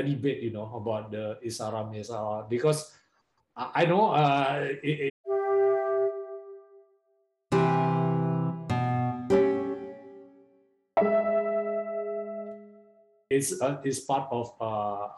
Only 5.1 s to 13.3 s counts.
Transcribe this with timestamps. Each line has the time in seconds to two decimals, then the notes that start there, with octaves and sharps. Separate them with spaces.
5.27 G4 E5
7.52 C3 E3 G4
8.70 B2
9.30 A3 C#4 G4
10.97 G#3 E5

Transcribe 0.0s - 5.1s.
debate you know about the isara because I know uh, it-